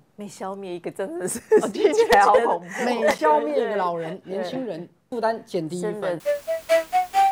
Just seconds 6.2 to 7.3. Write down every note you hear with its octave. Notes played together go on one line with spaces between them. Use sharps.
D5
E5
E5
F#5
G5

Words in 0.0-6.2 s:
每消灭一个真的是听起来好恐怖。每消灭一个老人，年轻人负担减低一真的分。